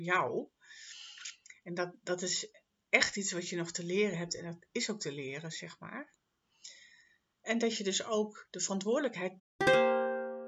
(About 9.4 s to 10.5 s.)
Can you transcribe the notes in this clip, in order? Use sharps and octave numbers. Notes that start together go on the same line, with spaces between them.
G4
C5
A#3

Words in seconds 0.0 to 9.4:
jou. En dat, dat is echt iets wat je nog te leren hebt en dat is ook te leren, zeg maar. En dat je dus ook de verantwoordelijkheid